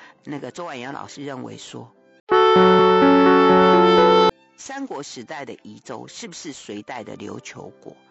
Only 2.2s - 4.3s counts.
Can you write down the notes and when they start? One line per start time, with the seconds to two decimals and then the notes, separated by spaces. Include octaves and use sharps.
2.31 F#4 A4
2.56 F#3
2.79 F#3
3.02 C#4
3.26 F#4
3.49 F#3
3.73 F4
3.98 B4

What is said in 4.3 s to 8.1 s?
三国时代的夷州是不是隋代的琉球国？